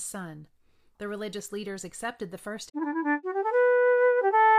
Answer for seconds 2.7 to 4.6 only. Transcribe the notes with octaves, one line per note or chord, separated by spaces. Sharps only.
D4
E4
D4
E4
D4
F#4
G4
A4
B4
G4
A4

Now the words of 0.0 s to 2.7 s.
son. The religious leaders accepted the first